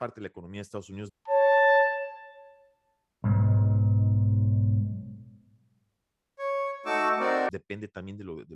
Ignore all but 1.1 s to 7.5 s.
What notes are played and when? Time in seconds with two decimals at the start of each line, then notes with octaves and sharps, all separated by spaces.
1.28 C#5 A5
3.24 B1 G#2
6.39 C#5
6.86 A3 D#4 F#4 C#6 D6 E6
7.20 C4 D#4 F#4 A#4 D5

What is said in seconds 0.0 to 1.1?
parte de la economía de Estados Unidos